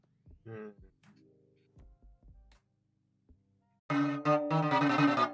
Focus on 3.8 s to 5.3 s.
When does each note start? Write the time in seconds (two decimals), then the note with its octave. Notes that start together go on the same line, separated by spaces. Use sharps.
3.90 C#3
4.25 D3
4.51 D#3
4.62 D3
4.71 C3
4.81 C#3
4.89 B2
4.98 C#3
5.07 B2
5.17 A#2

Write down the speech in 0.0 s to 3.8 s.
うん。